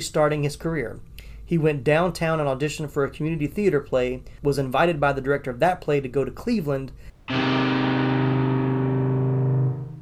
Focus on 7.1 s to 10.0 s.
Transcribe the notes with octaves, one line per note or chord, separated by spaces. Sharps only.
C3 D#3